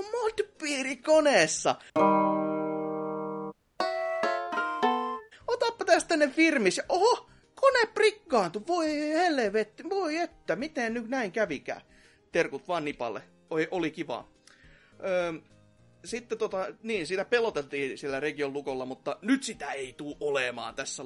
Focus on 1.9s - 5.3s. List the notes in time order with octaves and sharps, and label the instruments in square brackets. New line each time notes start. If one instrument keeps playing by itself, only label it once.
[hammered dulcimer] D#3 G3
[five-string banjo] F#4 [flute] E5
[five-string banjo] F4 [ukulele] A4 C#5
[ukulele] D#4 A#4 [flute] C6
[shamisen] B3 [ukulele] A4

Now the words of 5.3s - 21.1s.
otappa tästä ne firmis, ja oho, kone prikkaantui, voi helvetti, voi että, miten nyt näin kävikään. Terkut vaan Nipalle, Oi, oli kiva. Öö, sitten tota, niin, sitä peloteltiin sillä region lukolla, mutta nyt sitä ei tule olemaan tässä